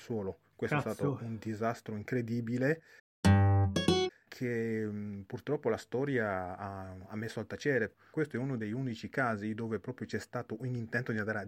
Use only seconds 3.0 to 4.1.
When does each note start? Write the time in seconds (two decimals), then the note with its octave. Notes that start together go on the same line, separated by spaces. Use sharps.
3.25 G2
3.76 C#5
3.88 F#4